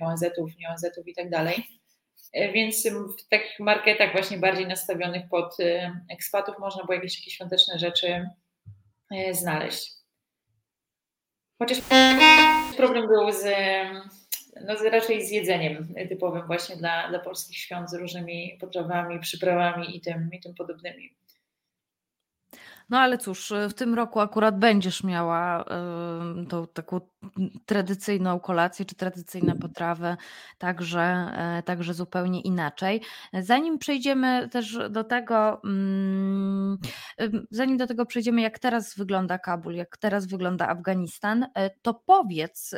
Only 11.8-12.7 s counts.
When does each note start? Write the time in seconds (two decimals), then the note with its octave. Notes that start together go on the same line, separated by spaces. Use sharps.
11.91 C4
12.20 D#4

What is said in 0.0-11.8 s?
ONZ-ów, nie ONZ-ów i tak dalej. E, więc w takich marketach właśnie bardziej nastawionych pod ekspatów można było jakieś takie świąteczne rzeczy e, znaleźć. Chociaż